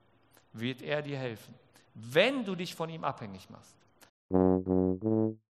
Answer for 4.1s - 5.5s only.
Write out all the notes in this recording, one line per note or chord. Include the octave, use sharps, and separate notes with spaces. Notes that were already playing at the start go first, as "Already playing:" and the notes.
F#2
F#2
A2